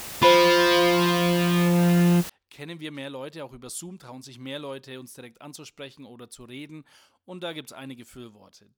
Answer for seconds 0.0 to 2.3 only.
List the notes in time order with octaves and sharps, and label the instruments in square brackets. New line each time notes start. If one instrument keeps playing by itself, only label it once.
[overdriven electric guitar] F3 [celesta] C5 B5